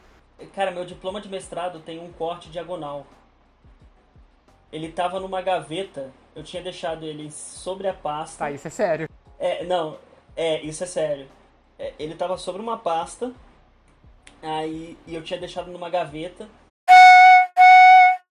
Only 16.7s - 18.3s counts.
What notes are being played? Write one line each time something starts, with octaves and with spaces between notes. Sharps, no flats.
F#5
F#5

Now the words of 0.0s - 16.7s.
Cara, meu diploma de mestrado tem um corte diagonal. Ele tava numa gaveta, eu tinha deixado ele sobre a pasta. Tá, isso é sério. É, não, é, isso é sério. É, ele tava sobre uma pasta, aí e eu tinha deixado numa gaveta,